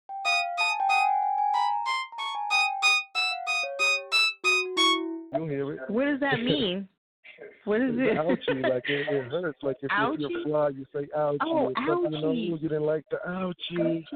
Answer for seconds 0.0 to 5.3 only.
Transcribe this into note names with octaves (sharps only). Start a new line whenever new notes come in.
G5
F5 D#6
A5 D#6
G#5
G5
F#5 D#6
G#5
G5
G#5
A#5 B5
C6
A#5
A5 C#6
G#5
G5 D#6
D#6
F#5 E6
F5
D#6
C#5
G4 D#6
E6
F#4 D#6
F#4
E4 C#6